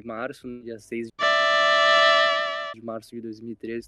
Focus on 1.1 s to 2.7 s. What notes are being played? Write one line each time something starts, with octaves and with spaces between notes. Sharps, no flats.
D5 E5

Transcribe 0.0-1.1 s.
março, dia 6